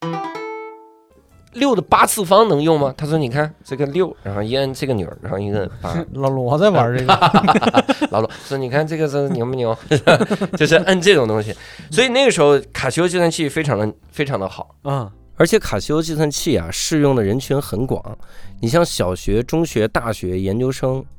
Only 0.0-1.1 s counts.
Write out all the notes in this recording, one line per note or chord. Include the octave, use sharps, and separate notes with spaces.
E3
G4
E4
A4